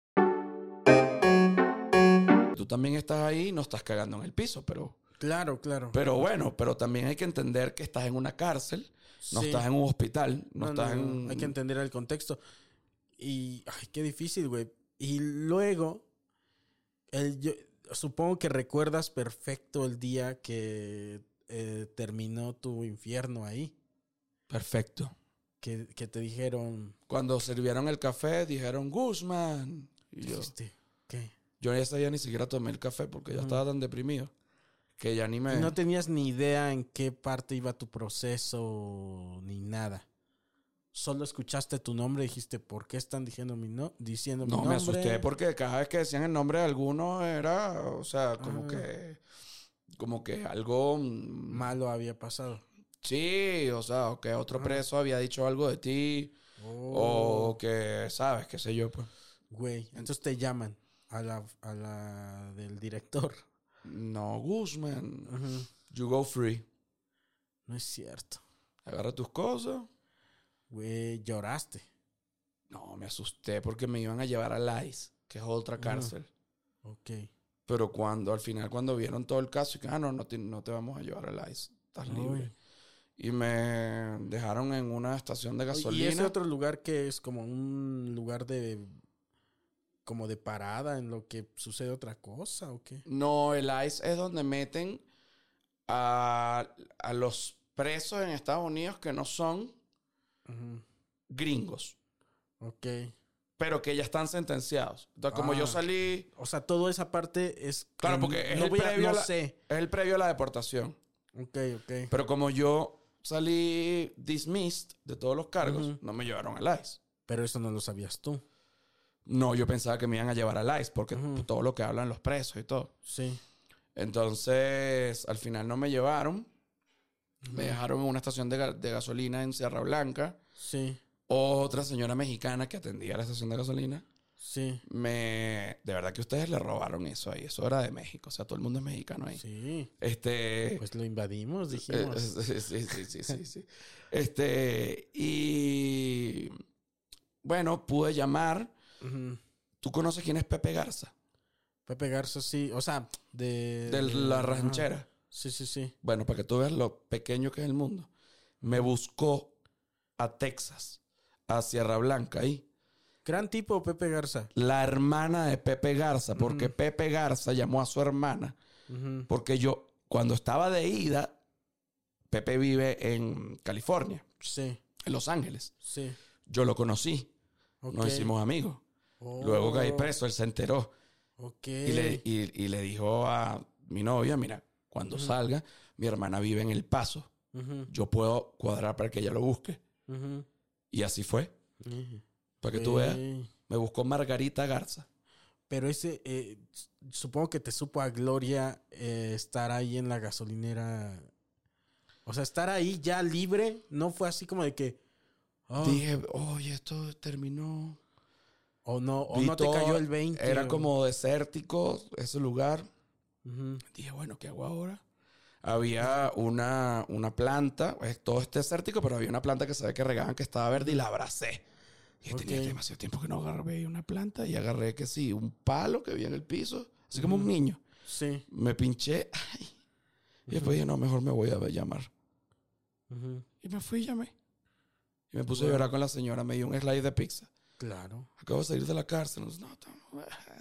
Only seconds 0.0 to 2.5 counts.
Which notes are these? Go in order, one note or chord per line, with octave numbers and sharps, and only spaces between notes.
G3 D4 F#4 A4
C3 A3 D#4 G4 C5 D#5
F#3
A3 C4 F#4
F#3
G3 A#3 D4 F#4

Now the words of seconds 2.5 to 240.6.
tú también estás ahí y no estás cagando en el piso, pero Claro, claro. pero bueno, pero también hay que entender que estás en una cárcel, no Sí. estás en un hospital, no, No, estás no, en Hay que entender el contexto. Y, ay, qué difícil, güey. Y luego, el, yo, supongo que recuerdas perfecto el día que eh, terminó tu infierno ahí. Perfecto. Que, que te dijeron, Cuando sirvieron el café, dijeron Guzmán. Y yo, ¿qué? yo ese día ni siquiera tomé el café porque ya estaba tan deprimido que ya ni me. No tenías ni idea en qué parte iba tu proceso ni nada. Solo escuchaste tu nombre y dijiste, ¿por qué están diciendo mi, no diciendo mi No, nombre? me asusté porque cada vez que decían el nombre de alguno era, o sea, como Ah. que. Como que algo. mm, Malo había pasado. Sí, o sea, o que otro preso había dicho algo de ti. Oh. O que, ¿sabes? Qué sé yo, pues. Güey, entonces te llaman a la, a la del director. No, Guzmán. You go free. No es cierto. Agarra tus cosas. Güey, lloraste. No, me asusté porque me iban a llevar al ICE, que es otra cárcel. Ok. Pero cuando, al final, cuando vieron todo el caso, y que, ah, no, no te, no te vamos a llevar al ICE. Estás libre. Y me dejaron en una estación de gasolina. ¿Y ese otro lugar que es como un lugar de... como de parada en lo que sucede otra cosa o qué? No, el ICE es donde meten a, a los presos en Estados Unidos que no son gringos, Ok. pero que ya están sentenciados. Entonces, como Ah. yo salí... O sea, toda esa parte es... Claro, que porque es, no el previo a no la, sé. es el previo a la deportación. Ok, ok. Pero como yo salí dismissed de todos los cargos, no me llevaron al ICE. Pero eso no lo sabías tú. No, yo pensaba que me iban a llevar al ICE porque todo lo que hablan los presos y todo. Sí. Entonces, al final no me llevaron. Me dejaron en una estación de, ga- de gasolina en Sierra Blanca. Sí. Otra señora mexicana que atendía la estación de gasolina. Sí. Me... De verdad que ustedes le robaron eso ahí. Eso era de México. O sea, todo el mundo es mexicano ahí. Sí. Este... Pues lo invadimos, Eh, dijimos. sí, sí, sí, sí, sí, sí. Este, y bueno, pude llamar. ¿Tú conoces quién es Pepe Garza? Pepe Garza, sí. O sea, de... De la ranchera. Sí, sí, sí. Bueno, para que tú veas lo pequeño que es el mundo. Me buscó a Texas, a Sierra Blanca, ahí. Gran tipo, Pepe Garza. La hermana de Pepe Garza, porque Pepe Garza llamó a su hermana. Porque yo, cuando estaba de ida, Pepe vive en California, Sí, en Los Ángeles. sí. Yo lo conocí. Nos hicimos amigos. Oh, Luego caí preso, él se enteró. Y, le, y- y le dijo a mi novia, mira, cuando salga, mi hermana vive en El Paso. Yo puedo cuadrar para que ella lo busque. Y así fue. Para que tú veas. Me buscó Margarita Garza. Pero ese, eh, supongo que te supo a gloria eh, estar ahí en la gasolinera. O sea, estar ahí ya libre, no fue así como de que. oh, Dije, oye, esto terminó. O no, o no te cayó el 20. Era o- como desértico ese lugar. Ujú, Dije, bueno, ¿qué hago ahora? Había una, una planta, es- todo es desértico, pero había una planta que se ve que regaban que estaba verde y la abracé. Y Ok. tenía demasiado tiempo que no agarré una planta y agarré que sí, un palo que había en el piso, así como un niño. Sí. Me pinché ay, y después dije, no, mejor me voy a llamar. Y me fui y llamé. Y me puse a llorar con la señora, me dio un slide de pizza. Claro. Acabo de salir de la cárcel. No, estamos-